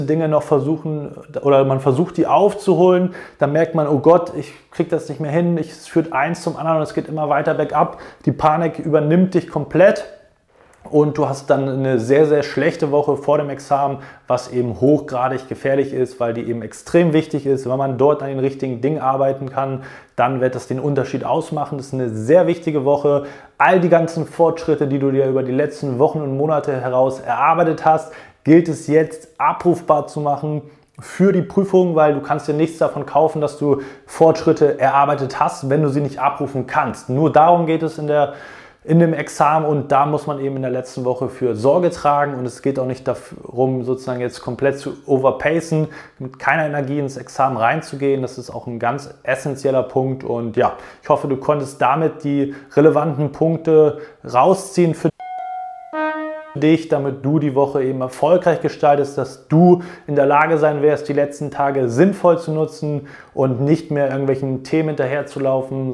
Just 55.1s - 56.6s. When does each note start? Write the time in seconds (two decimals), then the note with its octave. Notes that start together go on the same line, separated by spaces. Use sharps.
55.20 F#5
55.39 F5
55.93 D#4 D#5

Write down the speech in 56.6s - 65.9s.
dich, damit du die Woche eben erfolgreich gestaltest, dass du in der Lage sein wirst, die letzten Tage sinnvoll zu nutzen und nicht mehr irgendwelchen Themen hinterher zu laufen,